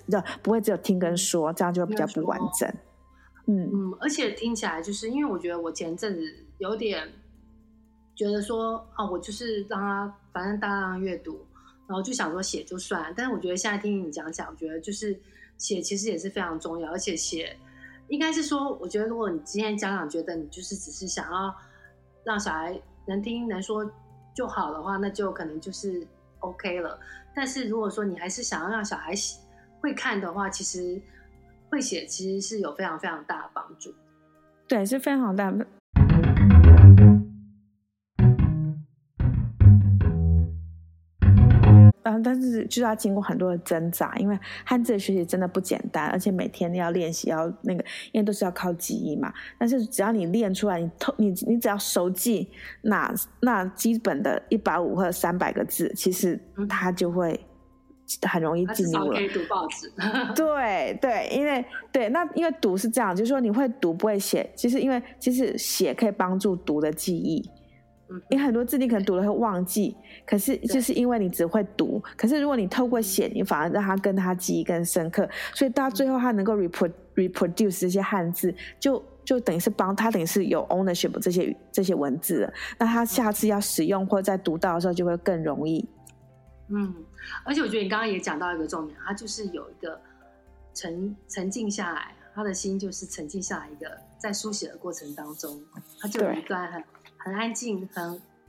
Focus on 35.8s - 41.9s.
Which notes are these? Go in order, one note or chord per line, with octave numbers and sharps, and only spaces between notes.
C#3
E3
C#3
G2
E2
E2
G2
G#2
B2
D#3
B2
A#2
G#2
G2
E2
G2
B2
A#2
G#2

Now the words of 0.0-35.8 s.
就不会只有听跟说，这样就会比较不完整。嗯嗯，而且听起来就是因为我觉得我前阵子有点。觉得说啊，我就是让他反正大量阅读，然后就想说写就算。但是我觉得现在听你讲讲，我觉得就是写其实也是非常重要，而且写应该是说，我觉得如果你今天家长觉得你就是只是想要让小孩能听能说就好的话，那就可能就是 OK 了。但是如果说你还是想要让小孩会看的话，其实会写其实是有非常非常大的帮助。对，是非常大的。